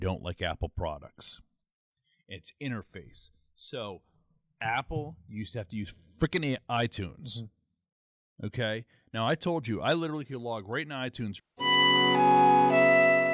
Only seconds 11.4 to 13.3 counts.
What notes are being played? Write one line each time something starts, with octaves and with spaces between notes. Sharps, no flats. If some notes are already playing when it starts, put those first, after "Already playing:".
C#3 F#3 B3 B5
G#5
E5